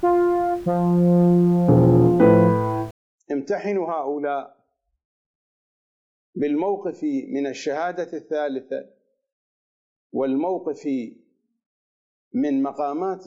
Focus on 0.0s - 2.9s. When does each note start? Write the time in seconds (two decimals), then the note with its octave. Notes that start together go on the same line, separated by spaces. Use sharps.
0.03 F4
0.66 F3
1.68 E1
2.19 A2 B4 B5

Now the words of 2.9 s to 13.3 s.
امتحنوا هؤلاء بالموقف من الشهادة الثالثة والموقف من مقامات